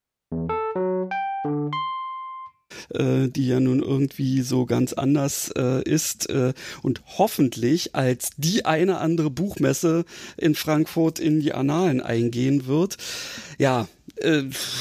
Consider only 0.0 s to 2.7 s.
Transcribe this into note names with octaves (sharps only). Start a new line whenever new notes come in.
E2
A4
F#3
G5
D3
C6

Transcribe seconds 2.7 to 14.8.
äh, die ja nun irgendwie so ganz anders äh, ist äh, und hoffentlich als die eine andere Buchmesse in Frankfurt in die Annalen eingehen wird. Ja, äh,